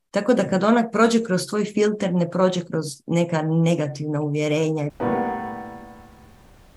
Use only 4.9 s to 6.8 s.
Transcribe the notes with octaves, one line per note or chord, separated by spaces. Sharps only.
A2 D3 G3 A#3 B3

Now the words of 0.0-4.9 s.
tako da kad ona prođe kroz tvoj filter, ne prođe kroz neka negativna uvjerenja i